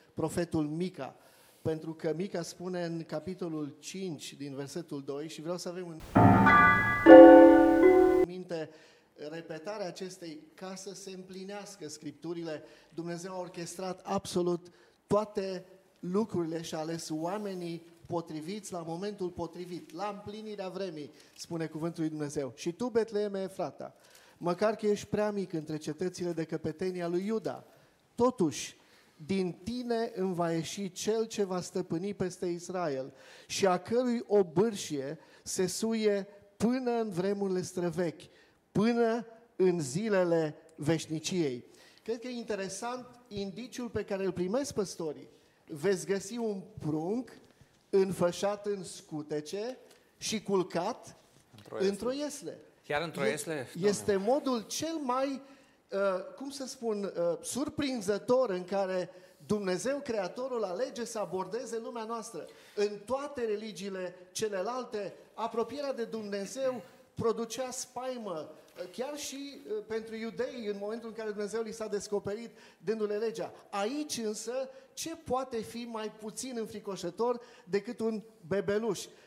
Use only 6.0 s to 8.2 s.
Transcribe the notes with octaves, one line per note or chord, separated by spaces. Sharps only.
A#1 G2
D6 F#6 G#6 B6
D4 E4 G#4 C5 F#5
F#4